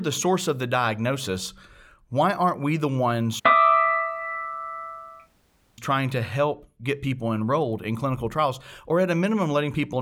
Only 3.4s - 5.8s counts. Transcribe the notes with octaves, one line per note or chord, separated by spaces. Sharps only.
E5 D6 D#6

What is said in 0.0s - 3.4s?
the source of the diagnosis, why aren't we the ones